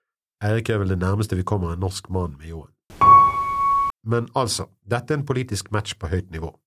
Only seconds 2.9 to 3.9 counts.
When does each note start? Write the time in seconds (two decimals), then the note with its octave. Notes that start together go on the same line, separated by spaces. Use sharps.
3.01 C#6